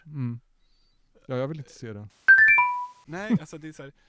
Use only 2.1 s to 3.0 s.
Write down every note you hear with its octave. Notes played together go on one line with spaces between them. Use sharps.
G6
A6
D7
B5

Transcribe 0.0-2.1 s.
Mm. Ja, jag vill inte se den.